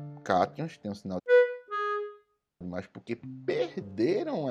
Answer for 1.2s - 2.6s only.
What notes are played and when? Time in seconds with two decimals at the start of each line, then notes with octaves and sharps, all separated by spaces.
1.29 B4
1.71 G#4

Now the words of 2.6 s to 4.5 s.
de mais porque perderam